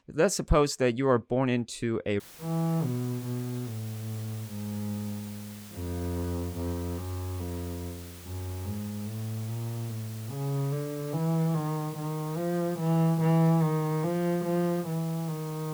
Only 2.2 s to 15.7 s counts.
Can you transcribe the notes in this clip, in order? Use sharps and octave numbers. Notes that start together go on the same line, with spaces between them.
E3
B2
B2
A2
G#2
F2
F2
F#2
F2
F#2
G#2
A2
A#2
A2
C#3
D3
E3
D#3
D#3
F3
E3
E3
D#3
F3
F3
E3
D#3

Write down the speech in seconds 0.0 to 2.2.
let's suppose that you are born into a